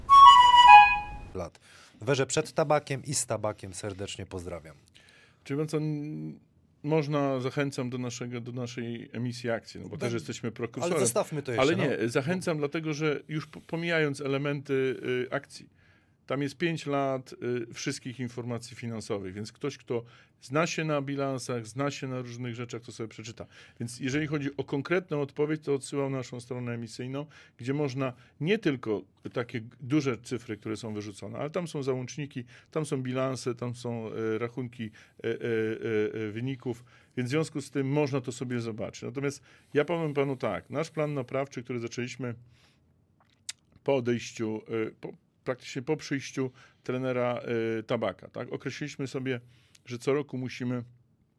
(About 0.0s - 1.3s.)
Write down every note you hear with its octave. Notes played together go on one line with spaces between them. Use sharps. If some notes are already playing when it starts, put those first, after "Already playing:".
C#6
B5
B5
B5
G#5